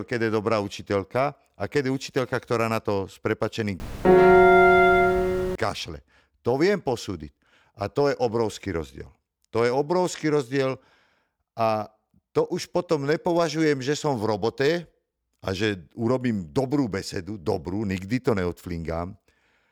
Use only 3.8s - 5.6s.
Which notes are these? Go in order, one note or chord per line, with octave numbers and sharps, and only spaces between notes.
F#3 F5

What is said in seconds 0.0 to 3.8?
keď je dobrá učiteľka a keď je učiteľka, ktorá na to s prepačeným